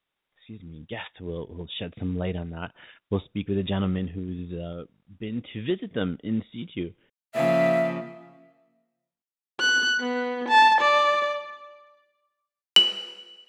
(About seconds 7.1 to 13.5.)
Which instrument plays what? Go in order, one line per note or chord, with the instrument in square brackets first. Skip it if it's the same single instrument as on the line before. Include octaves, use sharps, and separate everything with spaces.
[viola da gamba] C#3 F3 A#3 [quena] E5
[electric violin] F#6
B3
A5
D5
[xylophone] F#7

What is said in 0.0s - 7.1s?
excuse me, guest will will shed some light on that. We'll speak with a gentleman who's uh, been to visit them in situ